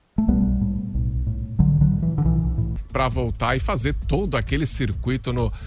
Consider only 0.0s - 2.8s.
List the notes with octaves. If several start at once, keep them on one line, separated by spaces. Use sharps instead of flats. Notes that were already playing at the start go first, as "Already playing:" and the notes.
A3
B1 G3 B3
A2
B1
A2
B1 D3 F#3
D3 F#3
A2
E3
D3
B1 E3
A2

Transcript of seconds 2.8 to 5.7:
para voltar e fazer todo aquele circuito no,